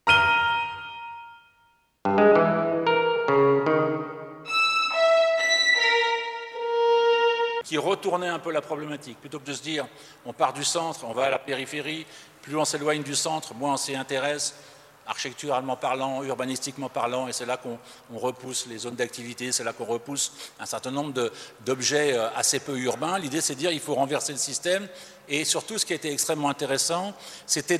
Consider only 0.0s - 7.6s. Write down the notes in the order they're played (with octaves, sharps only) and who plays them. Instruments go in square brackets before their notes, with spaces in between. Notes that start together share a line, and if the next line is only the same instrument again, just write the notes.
[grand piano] A#5 F6 D#7 G7
[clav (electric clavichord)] G2
G#3
E3
A#4
C#3
D#3
[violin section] E6
E5
B6
A#4
[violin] A#4